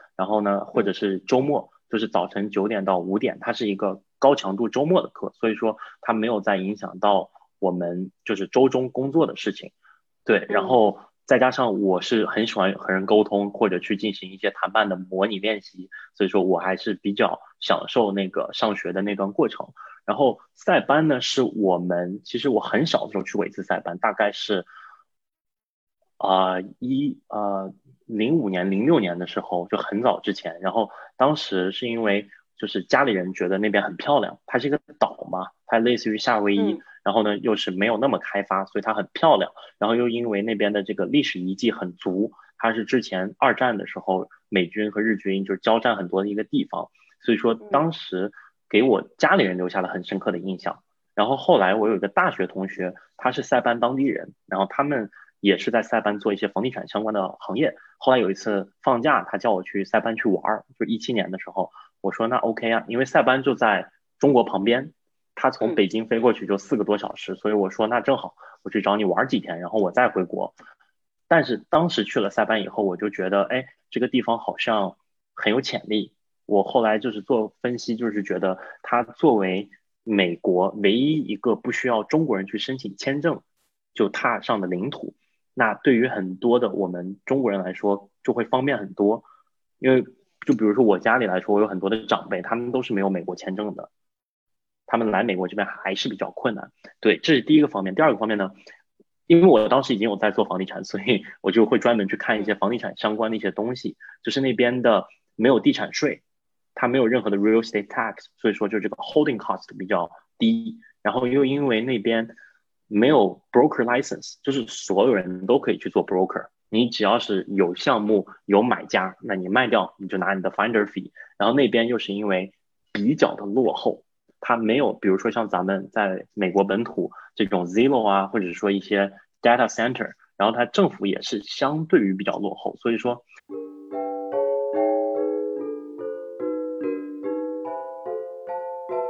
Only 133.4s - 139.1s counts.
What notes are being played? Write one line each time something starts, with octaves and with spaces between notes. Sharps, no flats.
D4 G4 A#4
D4 G4 B4 E5 G5
G#4 C#5 F5 A5
D#4 G#4 C#5 E5 G5
D#4 G#4 B4
D4 F4 A4
F4 A4 C5
D#4 F#4 B4
D4 F#4 A#4
D#4 G4 B4
C5 E5 G#5 B5
F#4 A4 C5 F5
C5 F5 A5
F#4 B4 E5 A5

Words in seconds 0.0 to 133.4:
然后呢，或者是周末，就是早晨九点到五点，它是一个高强度周末的课，所以说它没有在影响到我们就是周中工作的事情。对，然后再加上我是很喜欢和人沟通，或者去进行一些谈判的模拟练习，所以说我还是比较享受那个上学的那段过程。然后塞班呢，是我们其实我很小的时候去过一次塞班，大概是啊一呃零五年零六年的时候，就很早之前。然后当时是因为就是家里人觉得那边很漂亮，它是一个岛嘛，它类似于夏威夷，然后呢又是没有那么开发，所以它很漂亮。然后又因为那边的这个历史遗迹很足，它是之前二战的时候美军和日军就是交战很多的一个地方，所以说当时。给我家里人留下了很深刻的印象。然后后来我有一个大学同学，他是塞班当地人，然后他们也是在塞班做一些房地产相关的行业。后来有一次放假，他叫我去塞班去玩儿，就一七年的时候，我说那 OK 啊，因为塞班就在中国旁边，他从北京飞过去就四个多小时，所以我说那正好我去找你玩几天，然后我再回国。但是当时去了塞班以后，我就觉得哎，这个地方好像很有潜力。我后来就是做分析，就是觉得它作为美国唯一一个不需要中国人去申请签证就踏上的领土，那对于很多的我们中国人来说就会方便很多。因为就比如说我家里来说，我有很多的长辈，他们都是没有美国签证的，他们来美国这边还是比较困难。对，这是第一个方面。第二个方面呢，因为我当时已经有在做房地产，所以我就会专门去看一些房地产相关的一些东西，就是那边的没有地产税。它没有任何的 real estate tax，所以说就这个 holding cost 比较低。然后又因为那边 没有 broker license，就是所有人都可以去做 broker。你只要是有项目有买家，那你卖掉你就拿你的 finder fee。然后那边又是因为比较的落后，它没有比如说像咱们在美国本土这种 Zillow 啊，或者说一些 data center，然后它政府也是相对于比较落后，所以说